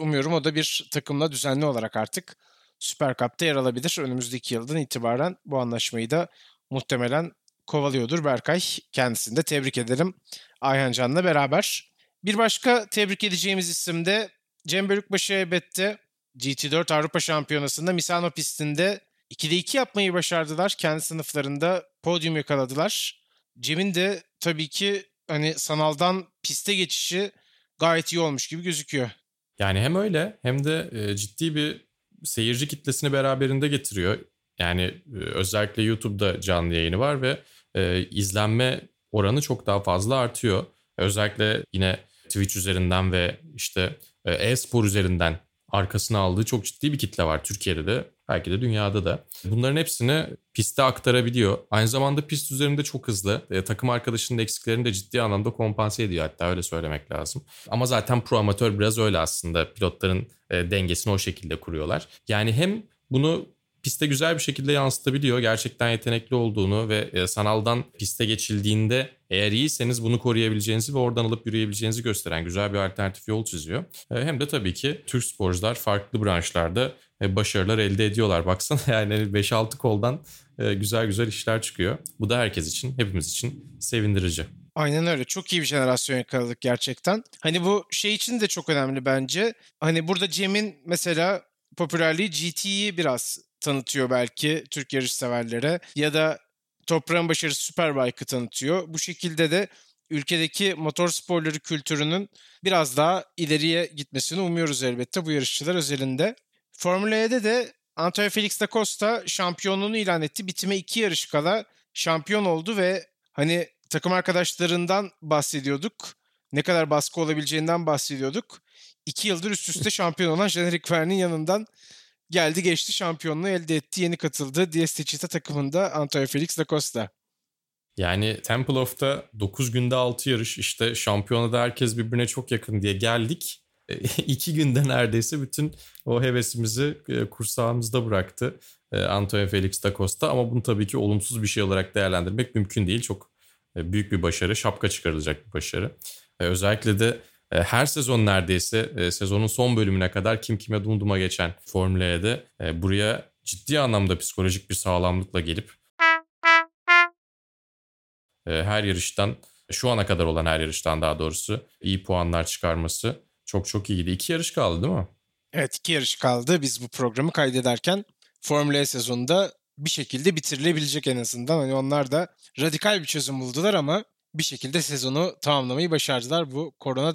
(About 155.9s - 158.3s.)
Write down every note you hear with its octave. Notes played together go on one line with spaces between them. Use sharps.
E4
E4
F4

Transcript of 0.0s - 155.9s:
Umuyorum o da bir takımla düzenli olarak artık Süper Cup'ta yer alabilir. Önümüzdeki yıldan itibaren bu anlaşmayı da muhtemelen kovalıyordur Berkay. Kendisini de tebrik ederim Ayhan Can'la beraber. Bir başka tebrik edeceğimiz isim de Cem Bölükbaşı elbette GT4 Avrupa Şampiyonası'nda Misano pistinde 2'de 2 yapmayı başardılar. Kendi sınıflarında podyum yakaladılar. Cem'in de tabii ki hani sanaldan piste geçişi gayet iyi olmuş gibi gözüküyor. Yani hem öyle hem de ciddi bir seyirci kitlesini beraberinde getiriyor. Yani e, özellikle YouTube'da canlı yayını var ve e, izlenme oranı çok daha fazla artıyor. Özellikle yine Twitch üzerinden ve işte e, e-spor üzerinden arkasına aldığı çok ciddi bir kitle var Türkiye'de de belki de dünyada da. Bunların hepsini piste aktarabiliyor. Aynı zamanda pist üzerinde çok hızlı. E, takım arkadaşının eksiklerini de ciddi anlamda kompanse ediyor hatta öyle söylemek lazım. Ama zaten pro amatör biraz öyle aslında. Pilotların e, dengesini o şekilde kuruyorlar. Yani hem bunu piste güzel bir şekilde yansıtabiliyor. Gerçekten yetenekli olduğunu ve e, sanaldan piste geçildiğinde eğer iyiyseniz bunu koruyabileceğinizi ve oradan alıp yürüyebileceğinizi gösteren güzel bir alternatif yol çiziyor. E, hem de tabii ki Türk sporcular farklı branşlarda başarılar elde ediyorlar. Baksana yani 5-6 koldan güzel güzel işler çıkıyor. Bu da herkes için, hepimiz için sevindirici. Aynen öyle. Çok iyi bir jenerasyon yakaladık gerçekten. Hani bu şey için de çok önemli bence. Hani burada Cem'in mesela popülerliği GT'yi biraz tanıtıyor belki Türk yarış severlere ya da Toprağın Başarısı Superbike'ı tanıtıyor. Bu şekilde de ülkedeki motor sporları kültürünün biraz daha ileriye gitmesini umuyoruz elbette bu yarışçılar özelinde. Formula E'de de Antonio Felix da Costa şampiyonluğunu ilan etti. Bitime iki yarış kala şampiyon oldu ve hani takım arkadaşlarından bahsediyorduk. Ne kadar baskı olabileceğinden bahsediyorduk. İki yıldır üst üste şampiyon olan Jean-Eric Verne'in yanından geldi geçti şampiyonluğu elde etti. Yeni katıldı DS Techeetah takımında Antonio Felix da Costa. Yani Temple of'ta 9 günde 6 yarış işte şampiyonada herkes birbirine çok yakın diye geldik. İki günde neredeyse bütün o hevesimizi e, kursağımızda bıraktı e, Antonio Felix da Costa. Ama bunu tabii ki olumsuz bir şey olarak değerlendirmek mümkün değil. Çok e, büyük bir başarı, şapka çıkarılacak bir başarı. Özellikle de e, her sezon neredeyse e, sezonun son bölümüne kadar kim kime dumduma geçen Formula E'de e, buraya ciddi anlamda psikolojik bir sağlamlıkla gelip